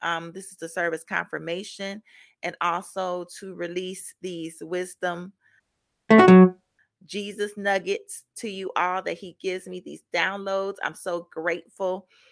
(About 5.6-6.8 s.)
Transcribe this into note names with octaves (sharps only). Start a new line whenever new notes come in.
A3
F#4
F#3